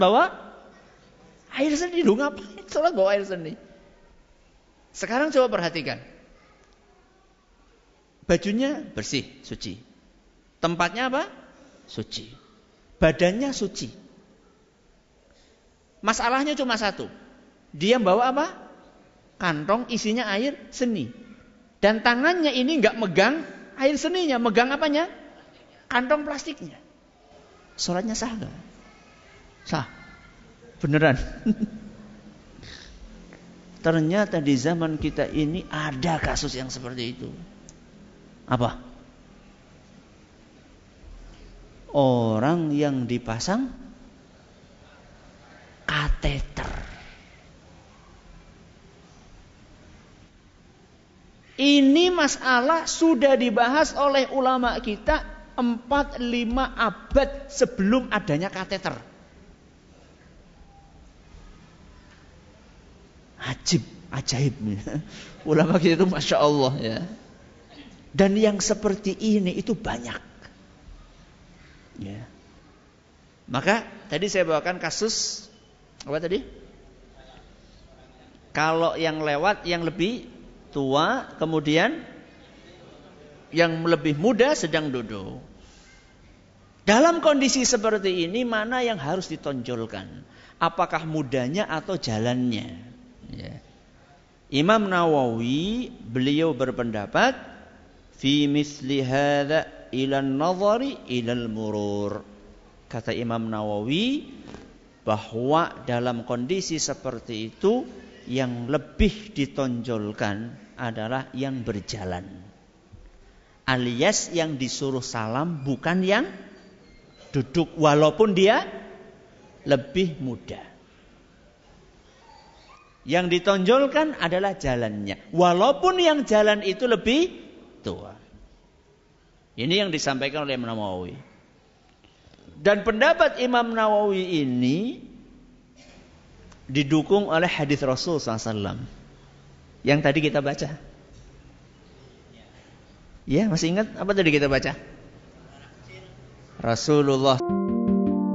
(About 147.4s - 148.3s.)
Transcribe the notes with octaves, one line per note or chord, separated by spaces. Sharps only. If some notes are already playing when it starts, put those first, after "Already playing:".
Already playing: F4
G3
A#3
G3
D4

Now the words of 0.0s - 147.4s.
bawa air seni lu ngapain sholat bawa air seni? Sekarang coba perhatikan. Bajunya bersih, suci. Tempatnya apa? Suci. Badannya suci. Masalahnya cuma satu. Dia bawa apa? Kantong isinya air seni. Dan tangannya ini nggak megang air seninya, megang apanya? Kantong plastiknya. Sholatnya sah nggak? Sah. Beneran. Ternyata di zaman kita ini ada kasus yang seperti itu. Apa? orang yang dipasang kateter. Ini masalah sudah dibahas oleh ulama kita 4-5 abad sebelum adanya kateter. Ajib, ajaib. Ulama kita itu Masya Allah ya. Dan yang seperti ini itu banyak. Ya. Maka tadi saya bawakan kasus apa tadi? Kalau yang lewat yang lebih tua, kemudian yang lebih muda sedang duduk. Dalam kondisi seperti ini mana yang harus ditonjolkan? Apakah mudanya atau jalannya? Ya. Imam Nawawi beliau berpendapat fi misli hadza ilan nazari ilal murur. Kata Imam Nawawi bahwa dalam kondisi seperti itu yang lebih ditonjolkan adalah yang berjalan. Alias yang disuruh salam bukan yang duduk walaupun dia lebih muda. Yang ditonjolkan adalah jalannya. Walaupun yang jalan itu lebih tua. Ini yang disampaikan oleh Imam Nawawi. Dan pendapat Imam Nawawi ini didukung oleh hadis Rasul SAW yang tadi kita baca. Ya, masih ingat apa tadi kita baca? Rasulullah